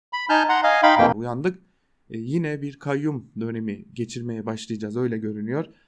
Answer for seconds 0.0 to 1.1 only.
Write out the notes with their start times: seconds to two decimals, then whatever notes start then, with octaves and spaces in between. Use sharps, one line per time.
0.13 B5
0.29 D#4 G#5 A5 F6 G6
0.49 F#5 A#5 C6
0.64 D#5 F5 G#5
0.83 D#4 F5 G5 B5 C6
0.98 F2 B2 A#3 G5